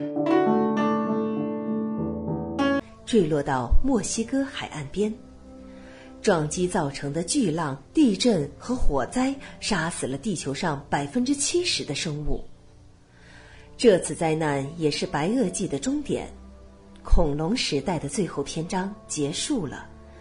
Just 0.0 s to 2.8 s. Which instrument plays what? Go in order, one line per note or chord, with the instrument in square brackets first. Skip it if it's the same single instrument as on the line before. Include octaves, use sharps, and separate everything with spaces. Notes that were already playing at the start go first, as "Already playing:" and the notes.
Already playing: [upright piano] D3
D3
[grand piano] E4
F#4
[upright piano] A3
[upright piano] A3 [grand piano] D4
[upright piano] A3
D3
A3
E2
E2
[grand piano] C#4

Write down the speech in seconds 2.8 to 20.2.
坠落到墨西哥海岸边。撞击造成的巨浪、地震和火灾，杀死了地球上百分之七十的生物。这次灾难也是白垩纪的终点，恐龙时代的最后篇章结束了，